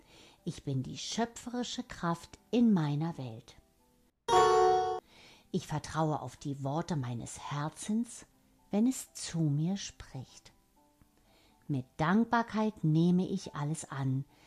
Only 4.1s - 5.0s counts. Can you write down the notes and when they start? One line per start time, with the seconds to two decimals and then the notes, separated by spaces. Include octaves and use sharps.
4.29 A#4
4.32 F#4
4.36 A4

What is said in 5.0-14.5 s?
Ich vertraue auf die Worte meines Herzens, wenn es zu mir spricht. Mit Dankbarkeit nehme ich alles an,